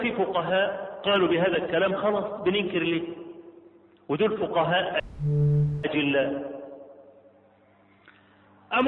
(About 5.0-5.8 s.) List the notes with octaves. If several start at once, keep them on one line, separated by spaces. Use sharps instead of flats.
D3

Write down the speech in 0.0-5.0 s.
في فقهاء قالوا بهذا الكلام خلاص بننكر ليه؟ ودول فقهاء